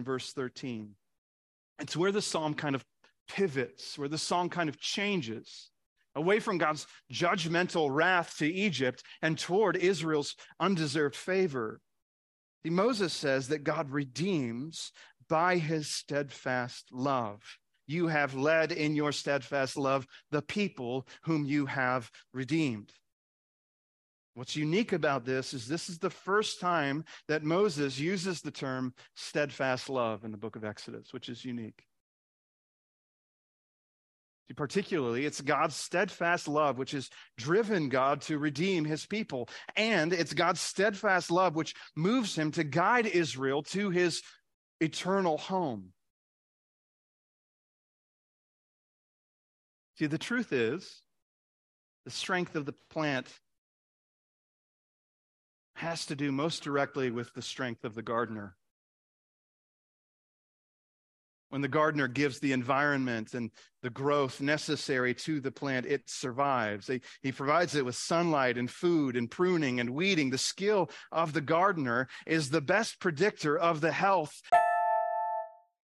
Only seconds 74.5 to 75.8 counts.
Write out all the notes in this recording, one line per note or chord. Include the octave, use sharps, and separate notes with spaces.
E5 F5 A5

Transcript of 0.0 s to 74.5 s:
verse 13. It's where the psalm kind of pivots, where the song kind of changes away from God's judgmental wrath to Egypt and toward Israel's undeserved favor. See, Moses says that God redeems by his steadfast love. you have led in your steadfast love the people whom you have redeemed. What's unique about this is this is the first time that Moses uses the term steadfast love in the book of Exodus, which is unique. Particularly, it's God's steadfast love which has driven God to redeem his people. And it's God's steadfast love which moves him to guide Israel to his eternal home. See, the truth is, the strength of the plant has to do most directly with the strength of the gardener. When the gardener gives the environment and the growth necessary to the plant, it survives. He, he, provides it with sunlight and food and pruning and weeding. The skill of the gardener is the best predictor of the health